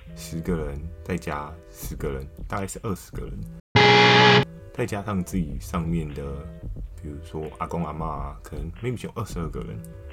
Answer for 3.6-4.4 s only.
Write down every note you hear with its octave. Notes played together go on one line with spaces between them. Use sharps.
B1 G#4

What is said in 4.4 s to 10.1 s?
再加上自己上面的，比如说阿公阿嬷，可能 maybe 有二十二个人。